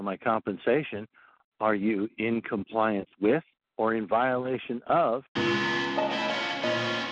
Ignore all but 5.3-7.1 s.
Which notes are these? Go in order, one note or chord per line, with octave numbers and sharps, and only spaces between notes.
C#2 G#3 B3
A#3 D#5 A5
A2 E4 B5
C#4 D4 F4
A#2 B3 C#4 C5 D#5